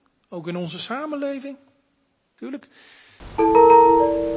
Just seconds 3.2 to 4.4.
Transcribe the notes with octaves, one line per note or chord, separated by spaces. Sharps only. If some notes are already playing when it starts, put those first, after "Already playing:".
E4 A4 A5
A4 A#4 A#5
A4 A#4 A#5
E4
D5
A#4